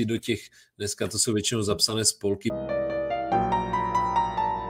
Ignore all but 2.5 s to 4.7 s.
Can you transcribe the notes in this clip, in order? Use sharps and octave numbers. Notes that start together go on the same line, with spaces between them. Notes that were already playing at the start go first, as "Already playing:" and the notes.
Already playing: C2 C3 E3 G#3 B3 D#5
D5
D5
F5
A#1 A#2 F#3 G5
A#5
B5
B5
A#5
A5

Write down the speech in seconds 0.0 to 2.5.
do těch, dneska to jsou většinou zapsané spolky,